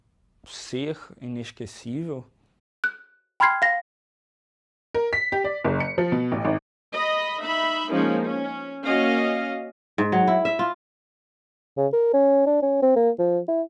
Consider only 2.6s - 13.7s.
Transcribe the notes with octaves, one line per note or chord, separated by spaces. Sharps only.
F#6
G5 B5 C6 F6 G#6 C7
F5 A#6
A#4
B6
G4
D5
F#1
C#7
F3
B2
A1
G#1
D#5 B5
D#4 E5 B5
F3 G#3 A#3 C#4 D#4
C#4
A#3 C#4 F#4 D#5 F5
G#2
F#3
E4
E5
F4
C#3
A#4
C#4
D4
C#4
C4
A#3
F3
E4